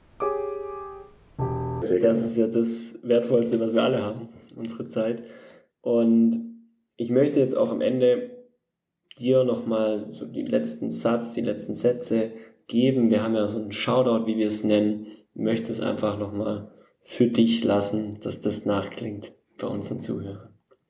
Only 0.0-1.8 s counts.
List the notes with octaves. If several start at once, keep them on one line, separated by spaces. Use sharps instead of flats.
G4 G#4 C#5 D6
E1 G4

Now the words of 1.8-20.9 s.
Sehr Das ist ja das Wertvollste, was wir alle haben, unsere Zeit. Und ich möchte jetzt auch am Ende dir nochmal so die letzten Satz, die letzten Sätze geben. Wir haben ja so einen Shoutout, wie wir es nennen. Ich möchte es einfach nochmal für dich lassen, dass das nachklingt bei unseren Zuhörern.